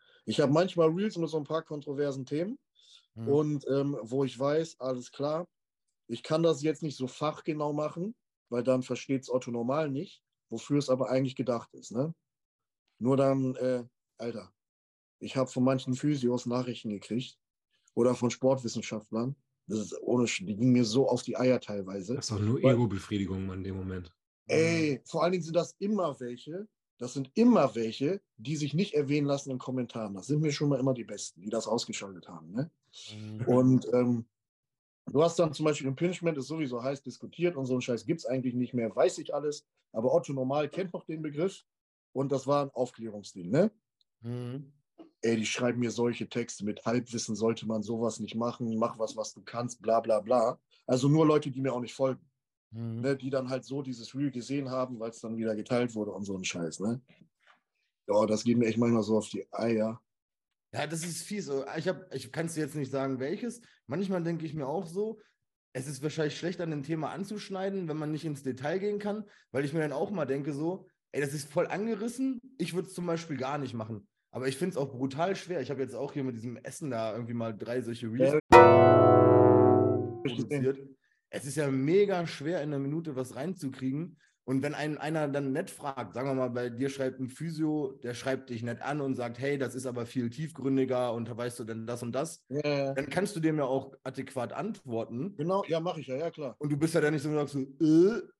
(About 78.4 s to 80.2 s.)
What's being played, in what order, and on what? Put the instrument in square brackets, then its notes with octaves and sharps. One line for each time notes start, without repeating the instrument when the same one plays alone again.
[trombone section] G#2 B2 [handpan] F4 F#5 [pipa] A#4 B4 D5 [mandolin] E5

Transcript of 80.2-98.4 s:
produziert. Es ist ja mega schwer, in einer Minute was reinzukriegen. Und wenn ein, einer dann nett fragt, sagen wir mal, bei dir schreibt ein Physio, der schreibt dich nett an und sagt, hey, das ist aber viel tiefgründiger und da weißt du denn das und das, Ja, dann kannst du dem ja auch adäquat antworten. genau, ja, mache ich ja, ja, klar. Und du bist ja dann nicht so, sagst so, äh,